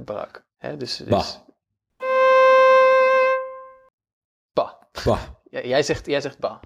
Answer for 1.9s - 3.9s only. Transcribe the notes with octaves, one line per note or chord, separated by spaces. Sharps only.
C5